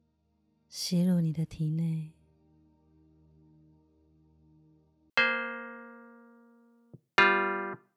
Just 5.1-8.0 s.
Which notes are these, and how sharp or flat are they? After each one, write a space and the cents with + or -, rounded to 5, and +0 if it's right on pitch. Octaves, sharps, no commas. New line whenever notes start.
A#3 +10 C5 -10 G#5 +35
G3 +0 B3 -10 F4 +0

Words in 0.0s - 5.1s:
吸入你的体内。